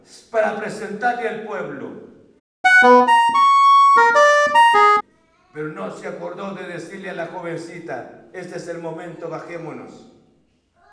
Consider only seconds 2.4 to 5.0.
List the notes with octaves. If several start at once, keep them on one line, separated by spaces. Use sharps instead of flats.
F#5
B3
A#5
C#6
A#4
D5
A#5
G#4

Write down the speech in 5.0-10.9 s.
Pero no se acordó de decirle a la jovencita, este es el momento, bajémonos.